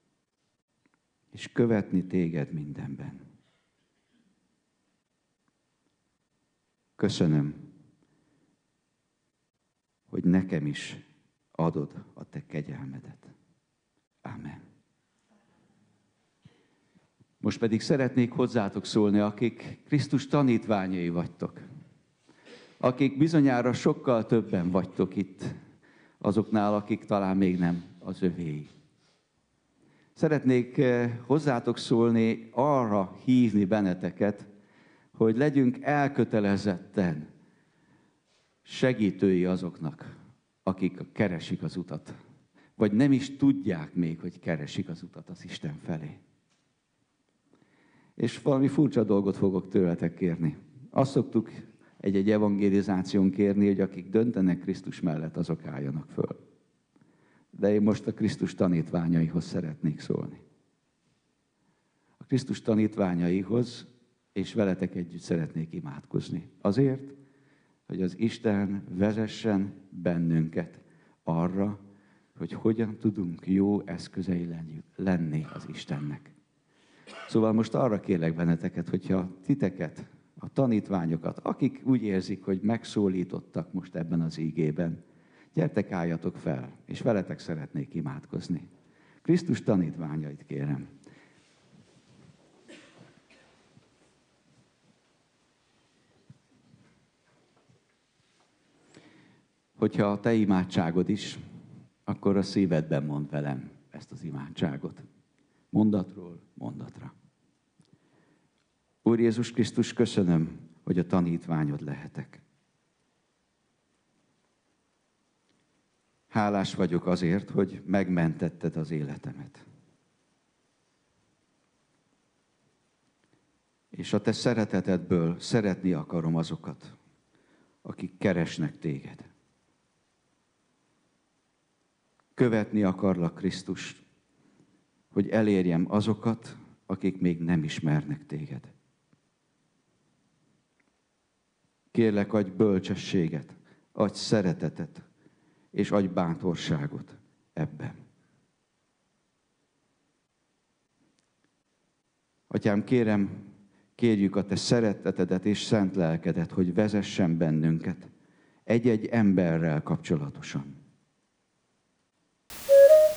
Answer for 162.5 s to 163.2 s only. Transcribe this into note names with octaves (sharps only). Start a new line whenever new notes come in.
C#5
D#5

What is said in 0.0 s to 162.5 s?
és követni téged mindenben. Köszönöm, hogy nekem is adod a te kegyelmedet. Amen. Most pedig szeretnék hozzátok szólni, akik Krisztus tanítványai vagytok. Akik bizonyára sokkal többen vagytok itt, azoknál, akik talán még nem az övéi. Szeretnék eh, hozzátok szólni, arra hívni benneteket, hogy legyünk elkötelezetten segítői azoknak, akik keresik az utat, vagy nem is tudják még, hogy keresik az utat az Isten felé. És valami furcsa dolgot fogok tőletek kérni. Azt szoktuk egy-egy evangélizáción kérni, hogy akik döntenek Krisztus mellett, azok álljanak föl. De én most a Krisztus tanítványaihoz szeretnék szólni. A Krisztus tanítványaihoz és veletek együtt szeretnék imádkozni. Azért, hogy az Isten vezessen bennünket arra, hogy hogyan tudunk jó eszközei lenni az Istennek. Szóval most arra kérlek benneteket, hogyha titeket, a tanítványokat, akik úgy érzik, hogy megszólítottak most ebben az ígében, gyertek álljatok fel, és veletek szeretnék imádkozni. Krisztus tanítványait kérem. Hogyha a te imádságod is, akkor a szívedben mond velem ezt az imádságot. Mondatról mondatra. Úr Jézus Krisztus, köszönöm, hogy a tanítványod lehetek. Hálás vagyok azért, hogy megmentetted az életemet. És a te szeretetedből szeretni akarom azokat, akik keresnek téged. Követni akarlak Krisztust, hogy elérjem azokat, akik még nem ismernek téged. Kérlek, adj bölcsességet, adj szeretetet, és adj bántorságot ebben. Atyám, kérem, kérjük a Te szeretetedet és szent lelkedet, hogy vezessen bennünket egy-egy emberrel kapcsolatosan.